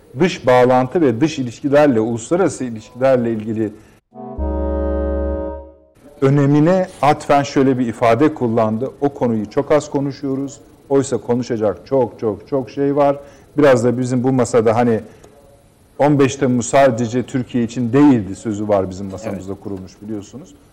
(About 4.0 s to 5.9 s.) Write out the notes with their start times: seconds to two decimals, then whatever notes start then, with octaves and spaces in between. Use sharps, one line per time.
4.14 C3 A3 B3
4.38 C#2 F#3 G#3 D#4